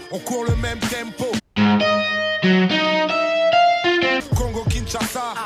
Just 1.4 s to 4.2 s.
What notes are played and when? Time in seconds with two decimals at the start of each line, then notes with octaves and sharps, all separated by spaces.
1.58 G#2
1.81 D#5
2.44 F#3
2.71 D#4
3.10 E5
3.53 F5
3.84 F4
4.03 C4